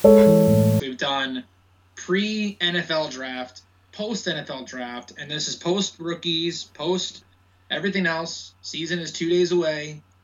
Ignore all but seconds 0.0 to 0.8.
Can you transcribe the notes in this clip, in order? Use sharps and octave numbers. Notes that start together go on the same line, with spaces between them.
G#3 A4 C#5
E3
A2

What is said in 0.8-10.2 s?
We've done pre NFL draft, post NFL draft, and this is post rookies, post everything else. Season is two days away.